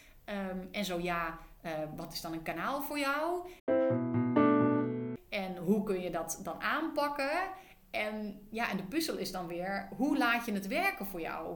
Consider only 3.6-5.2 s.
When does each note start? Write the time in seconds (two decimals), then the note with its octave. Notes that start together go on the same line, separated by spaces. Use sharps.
3.68 C4 E4
3.90 B2
4.14 B2
4.36 A3 D4
4.60 B2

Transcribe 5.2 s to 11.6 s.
En hoe kun je dat dan aanpakken? En ja, en de puzzel is dan weer, hoe laat je het werken voor jou?